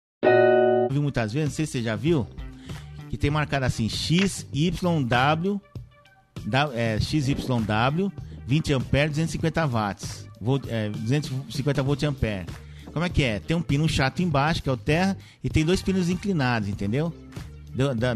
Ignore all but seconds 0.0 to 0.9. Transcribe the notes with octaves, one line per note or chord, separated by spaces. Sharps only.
A#2 F#4 D#5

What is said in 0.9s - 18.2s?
viu muitas vezes, não sei se você já viu, que tem marcado assim XYW, é, XYW, 20 ampere, 250 watts, volt, é, 250 volt ampere. Como é que é? Tem um pino chato embaixo, que é o terra, e tem dois pinos inclinados, entendeu? Deu, deu,